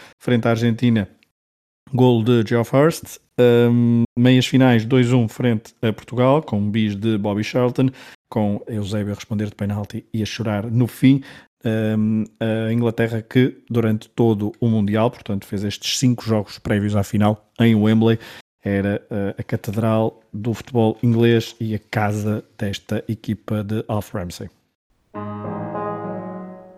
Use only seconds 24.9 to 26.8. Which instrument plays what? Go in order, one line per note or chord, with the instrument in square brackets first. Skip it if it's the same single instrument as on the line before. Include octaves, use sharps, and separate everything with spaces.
[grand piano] G#2 [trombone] G#3
[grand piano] A1 [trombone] G#3
[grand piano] A1 [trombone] G#3
[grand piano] F#3